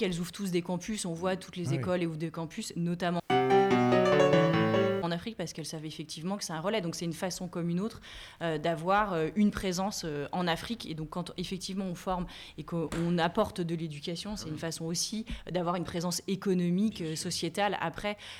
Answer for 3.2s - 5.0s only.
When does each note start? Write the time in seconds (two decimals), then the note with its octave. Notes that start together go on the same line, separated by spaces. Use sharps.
3.30 C3 F#5
3.50 G3 G5
3.71 B2
3.92 F#3 D#5
4.05 D5
4.12 D3
4.19 C#5
4.33 E3 C#5
4.53 A2
4.74 G3 C#5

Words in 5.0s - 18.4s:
en Afrique, parce qu'elles savent effectivement que c'est un relais. Donc c'est une façon comme une autre euh, d'avoir une présence en Afrique. Et donc quand effectivement on forme et qu'on apporte de l'éducation, c'est une façon aussi d'avoir une présence économique, sociétale après